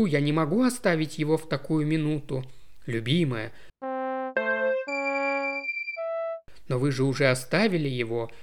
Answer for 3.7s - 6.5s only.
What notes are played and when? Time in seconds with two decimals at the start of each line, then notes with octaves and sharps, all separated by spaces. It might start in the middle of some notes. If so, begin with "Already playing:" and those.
3.82 C4
4.37 A3 C5
4.88 C#4 D7
5.98 E5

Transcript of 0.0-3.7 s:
Я не могу оставить его в такую минуту». «Любимая,